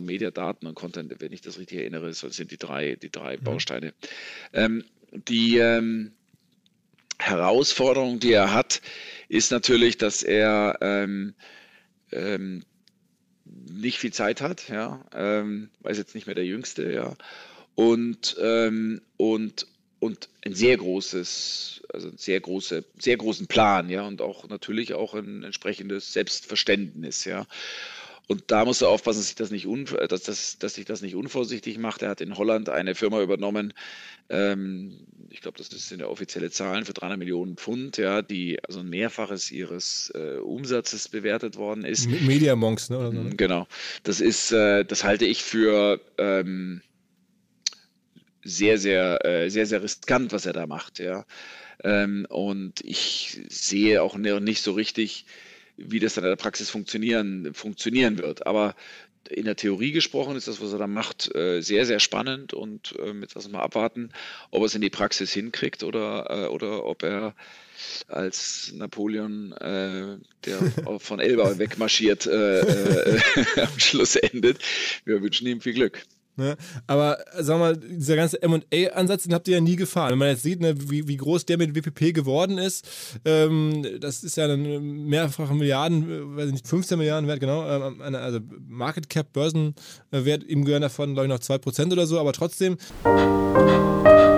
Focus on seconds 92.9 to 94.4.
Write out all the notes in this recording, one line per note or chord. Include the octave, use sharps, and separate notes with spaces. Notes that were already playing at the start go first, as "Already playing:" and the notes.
G2 G3 A#4
D#2 D#3 G3 C5
G2 G3 D#5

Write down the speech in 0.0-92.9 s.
Mediadaten und Content, wenn ich das richtig erinnere, sind die drei, die drei mhm. Bausteine. Ähm, die ähm, Herausforderung, die er hat, ist natürlich, dass er ähm, ähm, nicht viel Zeit hat, ja, ähm, weil jetzt nicht mehr der Jüngste, ja, und, ähm, und, und ein sehr großes, also ein sehr große, sehr großen Plan, ja, und auch natürlich auch ein entsprechendes Selbstverständnis, ja. Und da muss er aufpassen, dass sich das nicht, un, dass, dass, dass sich das nicht unvorsichtig macht. Er hat in Holland eine Firma übernommen, ähm, ich glaube, das sind ja offizielle Zahlen für 300 Millionen Pfund, ja, die also ein Mehrfaches ihres äh, Umsatzes bewertet worden ist. Media Monks, ne? Oder ne? Genau. Das ist, äh, das halte ich für ähm, sehr, sehr, äh, sehr, sehr riskant, was er da macht, ja. Ähm, und ich sehe auch nicht so richtig, wie das dann in der Praxis funktionieren, funktionieren wird. Aber in der Theorie gesprochen ist das, was er da macht, äh, sehr, sehr spannend und äh, jetzt lassen wir mal abwarten, ob er es in die Praxis hinkriegt oder, äh, oder ob er als Napoleon, der von Elba wegmarschiert, am Schluss endet. Wir wünschen ihm viel Glück. Ne? Aber sag mal, dieser ganze MA-Ansatz, den habt ihr ja nie gefahren. Wenn man jetzt sieht, ne, wie, wie groß der mit WPP geworden ist, ähm, das ist ja dann mehrfache Milliarden, äh, weiß nicht, 15 Milliarden wert, genau. Ähm, also Market Cap, Börsenwert, ihm gehören davon, glaube ich, noch 2% oder so. Aber trotzdem,